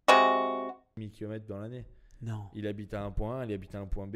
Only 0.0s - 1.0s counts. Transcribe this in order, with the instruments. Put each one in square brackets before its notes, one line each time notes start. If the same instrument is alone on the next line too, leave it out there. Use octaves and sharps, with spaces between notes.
[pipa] C3 G#3 F#4